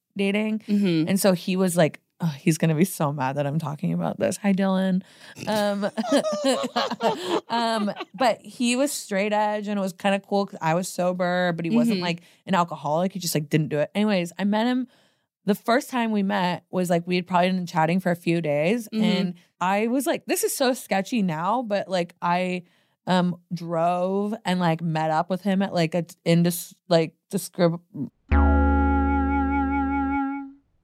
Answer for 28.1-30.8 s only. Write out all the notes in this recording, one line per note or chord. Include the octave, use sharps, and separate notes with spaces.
D2 C#4